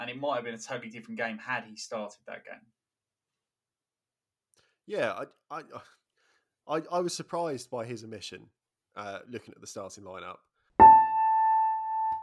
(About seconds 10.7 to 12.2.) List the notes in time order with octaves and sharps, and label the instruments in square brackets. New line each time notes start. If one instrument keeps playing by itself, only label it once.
[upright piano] A5